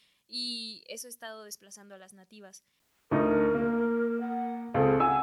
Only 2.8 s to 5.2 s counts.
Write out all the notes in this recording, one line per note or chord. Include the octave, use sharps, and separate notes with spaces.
D2 D#4 A#4
A#3
F#5
C#2 C4 G#4 A4
F#5 G#5 E6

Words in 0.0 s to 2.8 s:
y eso ha estado desplazando a las nativas.